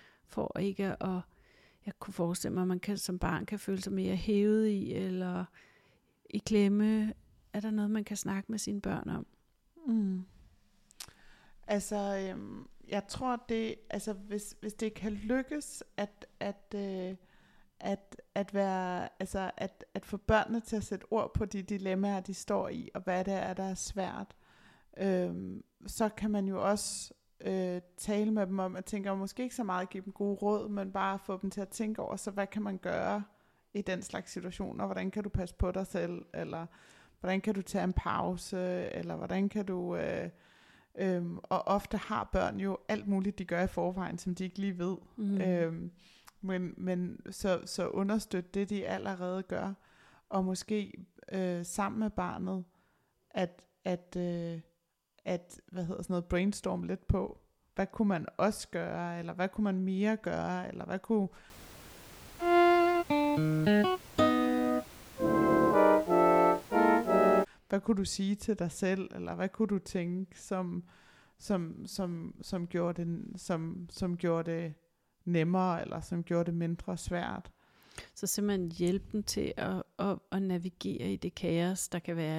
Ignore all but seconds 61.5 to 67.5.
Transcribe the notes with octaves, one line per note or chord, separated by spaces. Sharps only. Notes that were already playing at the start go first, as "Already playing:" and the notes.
F4
D4
D#3
G#3
F#4
B3 D#4 D#5
F#1 D2 E4 C5
G3 D#4 G#4 A#4 B4 D5
F3 D4 F4 G4 A4 E5
G#3 A#3 E4 F4 A4 A#4
F#3 G3 A#3 D#4 G#4 E5